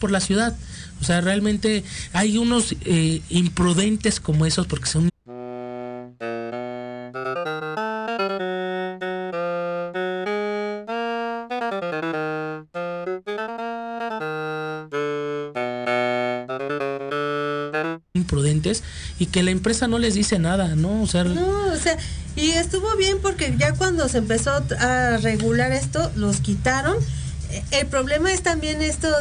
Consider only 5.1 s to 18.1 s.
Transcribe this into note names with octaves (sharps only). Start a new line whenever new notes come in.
B2
A#2
B2
C3
C3
F3
D#3
D#3
A3
A#3
G3
G3
F#3
F#3
F3
F#3
G#3
A#3
B3
A#3
G3
F3
D#3
E3
D#3
F3
F#3
G#3
A3
A#3
A#3
A#3
A3
D#3
D3
B2
B2
C3
C#3
D3
C#3
C#3
D3
D#3
E3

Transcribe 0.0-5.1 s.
por la ciudad? O sea, realmente hay unos eh, imprudentes como esos, porque son